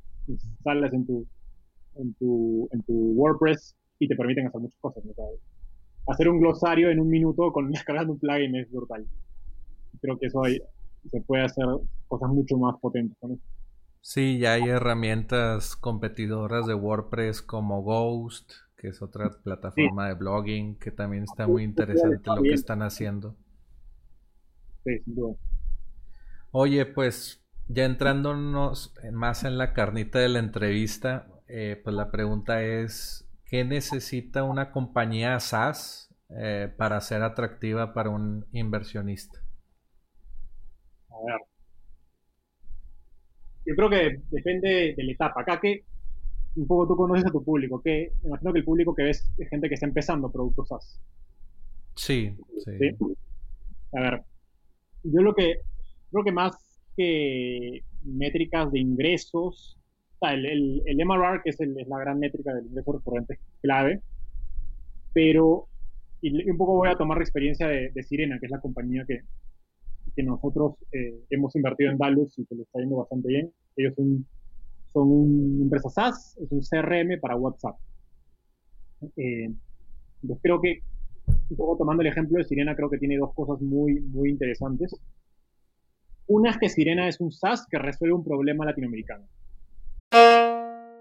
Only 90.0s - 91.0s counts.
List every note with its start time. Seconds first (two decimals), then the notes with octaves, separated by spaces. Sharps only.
90.13 A#3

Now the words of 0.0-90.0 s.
instalas en tu, en tu, en tu WordPress y te permiten hacer muchas cosas. ¿no? Hacer un glosario en un minuto con descargando un plugin es brutal. Creo que eso se puede hacer cosas mucho más potentes con eso. Sí, ya hay herramientas competidoras de WordPress como Ghost, que es otra plataforma de blogging, que también está muy interesante lo que están haciendo. Sí, sin duda. Oye, pues ya entrándonos más en la carnita de la entrevista, eh, pues la pregunta es, ¿Qué necesita una compañía SaaS eh, para ser atractiva para un inversionista? A ver. Yo creo que depende de la etapa. Acá que un poco tú conoces a tu público, que me imagino que el público que ves es gente que está empezando productos SaaS. Sí, sí. A ver, yo lo que creo que más que métricas de ingresos el, el, MRR, que es, la gran métrica del ingreso recurrente, es clave, pero y un poco voy a tomar la experiencia de, Sirena, que es la compañía que, que nosotros eh, hemos invertido en Dalus y que le está yendo bastante bien. Ellos son, son una empresa SaaS, es un CRM para WhatsApp. Eh, yo creo que, un poco tomando el ejemplo de Sirena, creo que tiene dos cosas muy, muy interesantes. Una es que Sirena es un SaaS que resuelve un problema latinoamericano.